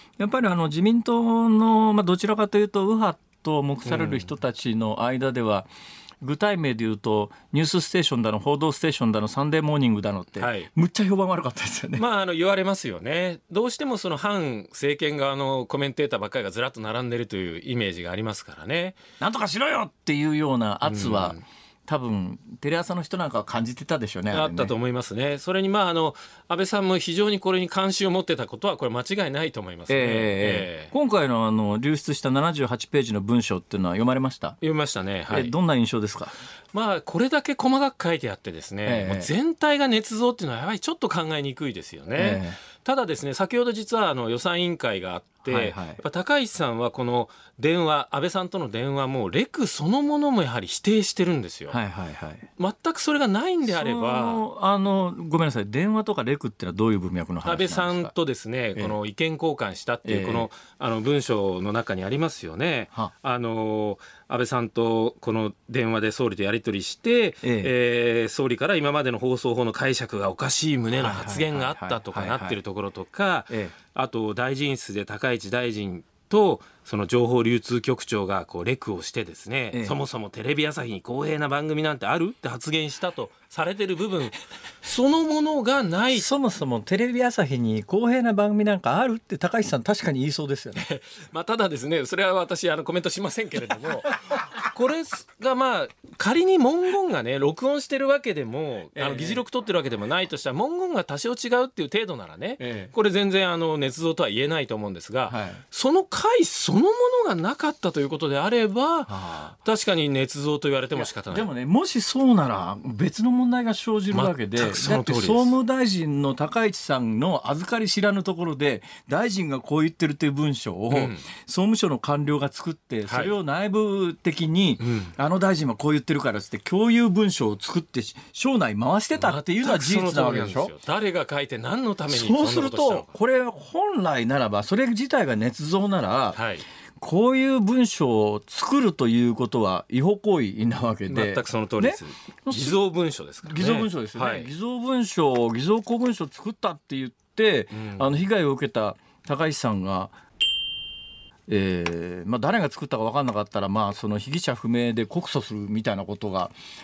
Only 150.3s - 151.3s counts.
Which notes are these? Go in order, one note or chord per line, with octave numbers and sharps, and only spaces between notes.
F7 G7